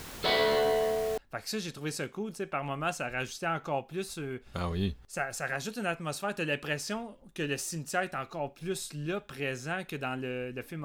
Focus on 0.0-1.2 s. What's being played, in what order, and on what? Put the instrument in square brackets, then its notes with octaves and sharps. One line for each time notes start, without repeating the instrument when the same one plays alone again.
[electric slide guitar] A4 D5 E5 F#5